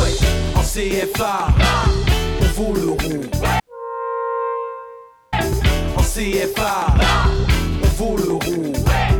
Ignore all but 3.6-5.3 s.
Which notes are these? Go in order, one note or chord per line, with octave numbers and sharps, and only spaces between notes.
A#4 C5